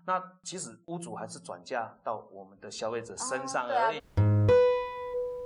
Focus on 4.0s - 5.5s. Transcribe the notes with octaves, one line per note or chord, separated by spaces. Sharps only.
G#2
B4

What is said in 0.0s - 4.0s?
那其实屋主还是转嫁到我们的消费者身上而已。